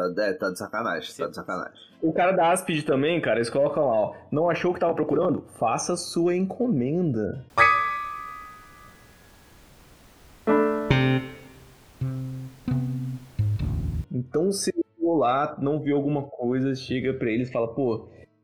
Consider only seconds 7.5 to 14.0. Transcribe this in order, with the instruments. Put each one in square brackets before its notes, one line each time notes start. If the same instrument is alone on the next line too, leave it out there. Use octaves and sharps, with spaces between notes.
[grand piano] D6 D#6 G#6 B6 C#7 D#7
[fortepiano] A3 D4 B5
[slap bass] C3
[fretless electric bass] C3
C3 B3
G#2
E1 A1 D2